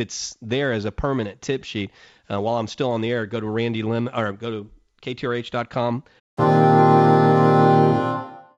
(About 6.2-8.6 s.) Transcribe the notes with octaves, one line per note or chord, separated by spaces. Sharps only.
A#2 D#3 C4 D4 F4 G4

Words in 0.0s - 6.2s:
it's there as a permanent tip sheet. Uh, while I'm still on the air, go to Randy Lemmon or go to ktrh.com,